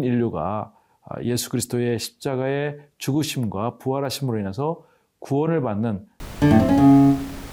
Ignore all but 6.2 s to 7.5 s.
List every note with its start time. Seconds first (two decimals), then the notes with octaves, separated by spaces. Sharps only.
6.42 D3
6.51 A2
6.60 C4
6.69 C#4
6.78 C#3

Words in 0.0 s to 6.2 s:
인류가 예수 그리스도의 십자가의 죽으심과 부활하심으로 인해서 구원을 받는